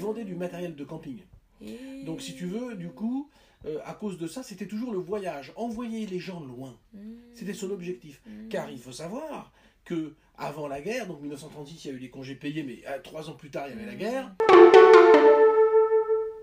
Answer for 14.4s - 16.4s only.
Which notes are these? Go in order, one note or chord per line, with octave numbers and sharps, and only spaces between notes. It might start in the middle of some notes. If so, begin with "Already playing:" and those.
Already playing: A4
F#4
F4
F#4
F4
D4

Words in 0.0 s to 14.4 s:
vendait du matériel de camping. Donc, si tu veux, du coup, euh, à cause de ça, c'était toujours le voyage, envoyer les gens loin. Mmh. C'était son objectif. Mmh. Car il faut savoir que avant la guerre, donc 1936, il y a eu les congés payés, mais euh, trois ans plus tard, il y avait la guerre.